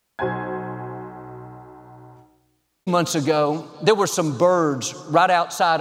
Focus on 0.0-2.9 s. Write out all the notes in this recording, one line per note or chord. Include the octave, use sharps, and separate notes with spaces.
B1 F#4 C5 G#5 G#6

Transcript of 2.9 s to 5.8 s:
months ago, there were some birds right outside